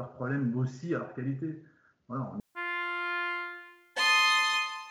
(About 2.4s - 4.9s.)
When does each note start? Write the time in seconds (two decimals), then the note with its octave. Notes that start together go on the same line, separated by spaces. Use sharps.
2.57 F4
3.97 A5 C6 D#6